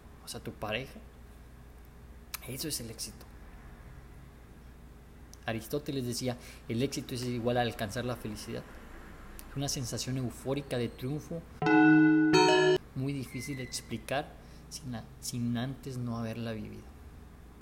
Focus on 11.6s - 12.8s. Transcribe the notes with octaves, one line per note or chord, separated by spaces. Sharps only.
D#3 D#4
D#3 F#4 A#5 F6
D#5